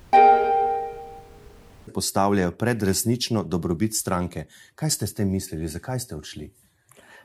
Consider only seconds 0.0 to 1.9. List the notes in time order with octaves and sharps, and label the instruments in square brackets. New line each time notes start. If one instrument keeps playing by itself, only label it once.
[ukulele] G#4 A#4 D#5 G5